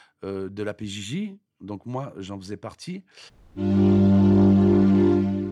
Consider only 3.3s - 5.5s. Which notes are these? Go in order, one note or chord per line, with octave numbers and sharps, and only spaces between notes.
G2 G3 D4 F4